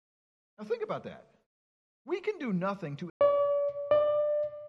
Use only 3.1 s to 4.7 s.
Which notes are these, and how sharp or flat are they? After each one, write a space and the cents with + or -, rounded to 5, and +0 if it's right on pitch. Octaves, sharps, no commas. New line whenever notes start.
D5 -45
D5 +20